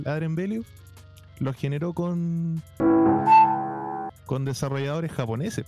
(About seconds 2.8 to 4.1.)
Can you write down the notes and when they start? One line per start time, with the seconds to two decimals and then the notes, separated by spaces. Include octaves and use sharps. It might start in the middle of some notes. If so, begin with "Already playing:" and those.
Already playing: A2 E3 C#4 E4
3.05 C#2
3.27 A5